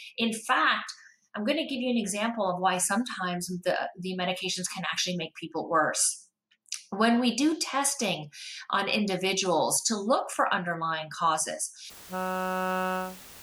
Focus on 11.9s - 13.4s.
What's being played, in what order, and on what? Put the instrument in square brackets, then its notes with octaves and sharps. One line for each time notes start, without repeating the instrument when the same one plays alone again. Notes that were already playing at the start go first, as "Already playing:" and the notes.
[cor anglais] F#3